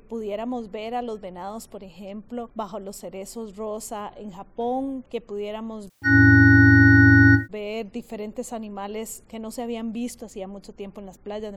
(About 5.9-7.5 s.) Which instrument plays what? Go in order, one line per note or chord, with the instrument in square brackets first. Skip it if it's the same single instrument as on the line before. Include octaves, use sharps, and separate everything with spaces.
[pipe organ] F2 A2 C#4 F#6 A#6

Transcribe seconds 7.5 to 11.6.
ver diferentes animales que no se habían visto hacía mucho tiempo en las playas de